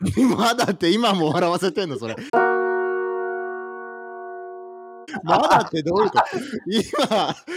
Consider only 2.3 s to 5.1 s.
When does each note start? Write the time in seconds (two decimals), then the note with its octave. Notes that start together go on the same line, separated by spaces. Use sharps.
2.33 A#3 F#4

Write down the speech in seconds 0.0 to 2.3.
まだって今も笑わせてんのそれ。